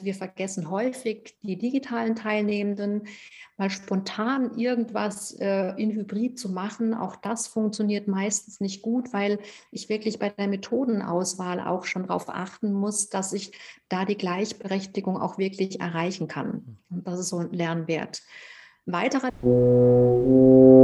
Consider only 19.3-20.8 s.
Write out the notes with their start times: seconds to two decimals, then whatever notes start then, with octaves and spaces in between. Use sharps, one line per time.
19.44 B2
20.23 C3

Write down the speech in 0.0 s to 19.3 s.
wir vergessen häufig die digitalen Teilnehmenden, mal spontan irgendwas äh, in Hybrid zu machen. Auch das funktioniert meistens nicht gut, weil ich wirklich bei der Methodenauswahl auch schon darauf achten muss, dass ich da die Gleichberechtigung auch wirklich erreichen kann. Und das ist so ein Lernwert. weiterer